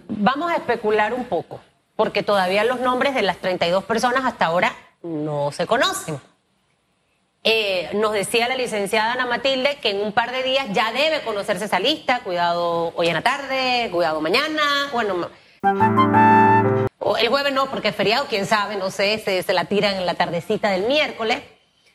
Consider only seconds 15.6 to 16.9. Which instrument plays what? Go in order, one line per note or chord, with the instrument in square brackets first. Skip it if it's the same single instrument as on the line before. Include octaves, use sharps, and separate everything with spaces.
[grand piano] G3 [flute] G5
[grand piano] A2 [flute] A5
[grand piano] D4 [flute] C6
[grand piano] A2 [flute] A5
[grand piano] G3
A2
C3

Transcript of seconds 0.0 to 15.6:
Vamos a especular un poco, porque todavía los nombres de las 32 personas hasta ahora no se conocen. Eh, nos decía la licenciada Ana Matilde que en un par de días ya debe conocerse esa lista. Cuidado hoy en la tarde, cuidado mañana. Bueno,